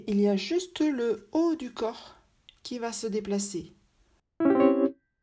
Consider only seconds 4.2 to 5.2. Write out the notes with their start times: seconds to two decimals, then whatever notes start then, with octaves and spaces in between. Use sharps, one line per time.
4.40 E4
4.45 C#4
4.50 G4
4.55 C4
4.60 C#5